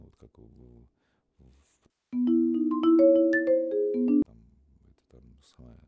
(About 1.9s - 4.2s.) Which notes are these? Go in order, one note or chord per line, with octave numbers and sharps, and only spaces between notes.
B3
E4
D#4
C6
E4
C#5
E4
A6
C5
G#4
B3
D4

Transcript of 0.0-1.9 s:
вот как в, в,